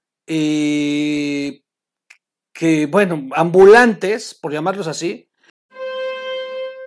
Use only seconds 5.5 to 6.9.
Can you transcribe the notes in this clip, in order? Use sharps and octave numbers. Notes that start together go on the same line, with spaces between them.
C5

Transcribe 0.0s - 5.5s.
eh, que, bueno, ambulantes, por llamarlos así,